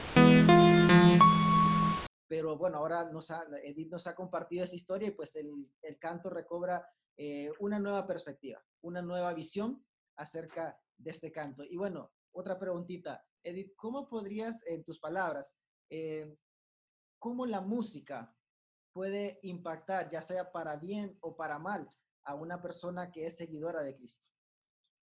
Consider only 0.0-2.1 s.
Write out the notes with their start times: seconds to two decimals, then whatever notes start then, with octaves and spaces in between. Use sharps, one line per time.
0.16 E3 G#3 B3
0.49 F4
0.89 F3
1.21 C#6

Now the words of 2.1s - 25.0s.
Pero bueno, ahora nos Edith nos ha compartido esa historia y pues el, canto recobra eh, una nueva perspectiva, una nueva visión acerca de este canto. Y bueno, otra preguntita. Edith, ¿cómo podrías, en tus palabras, cómo la música puede impactar, ya sea para bien o para mal, a una persona que es seguidora de Cristo?